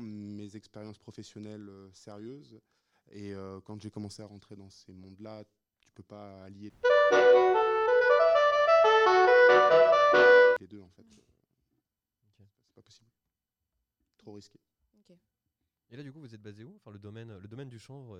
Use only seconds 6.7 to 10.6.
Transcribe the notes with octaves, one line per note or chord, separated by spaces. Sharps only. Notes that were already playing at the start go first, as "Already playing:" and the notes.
B4
D5
D4 F#4 B4
F#4
A4
B4
B4
D5
E5
D5
D5
E5
A4
F#4
B4
F#4 B4 D5
B4 E5
D5
D4 F#4 B4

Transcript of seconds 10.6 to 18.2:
les deux en fait. Ok. C'est pas possible. Trop risqué. Ok. Et là, du coup, vous êtes basé où? Enfin, le domaine, le domaine du chanvre